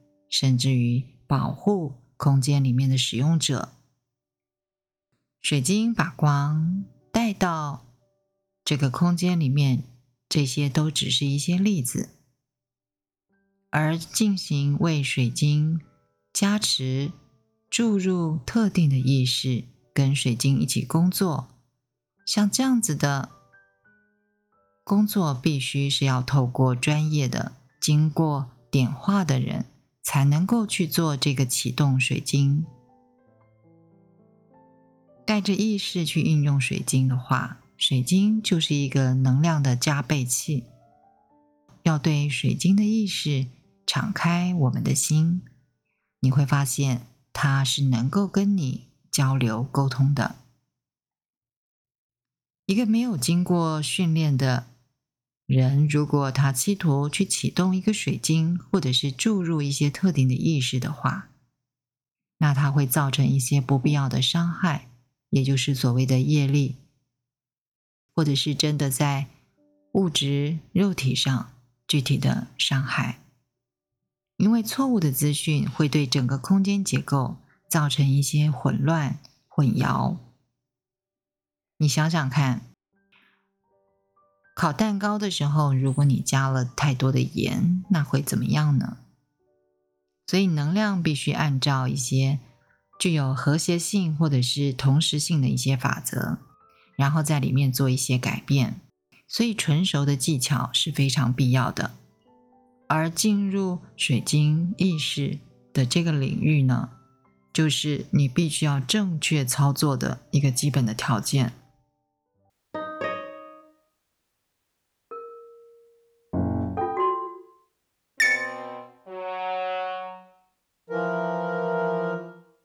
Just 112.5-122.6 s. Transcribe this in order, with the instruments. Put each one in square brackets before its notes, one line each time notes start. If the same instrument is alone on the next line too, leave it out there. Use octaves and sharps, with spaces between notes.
[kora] D#4
C#5 D#5
[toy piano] A#4
[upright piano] F#1 A#2
[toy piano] F4 A4 [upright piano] G5
[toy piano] F#4 D5 C6
[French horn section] B2 C4 [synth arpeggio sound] A6 C#7
[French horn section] F#3
[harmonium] E3 F3 A#4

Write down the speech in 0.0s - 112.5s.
甚至于保护空间里面的使用者。水晶把光带到这个空间里面，这些都只是一些例子，而进行为水晶。加持注入特定的意识，跟水晶一起工作。像这样子的工作，必须是要透过专业的、经过点化的人，才能够去做这个启动水晶。带着意识去运用水晶的话，水晶就是一个能量的加倍器。要对水晶的意识敞开我们的心，你会发现他是能够跟你交流沟通的。一个没有经过训练的人，如果他企图去启动一个水晶，或者是注入一些特定的意识的话，那它会造成一些不必要的伤害，也就是所谓的业力，或者是真的在物质肉体上。具体的伤害，因为错误的资讯会对整个空间结构造成一些混乱、混淆。你想想看，烤蛋糕的时候，如果你加了太多的盐，那会怎么样呢？所以，能量必须按照一些具有和谐性或者是同时性的一些法则，然后在里面做一些改变。所以，纯熟的技巧是非常必要的。而进入水晶意识的这个领域呢，就是你必须要正确操作的一个基本的条件。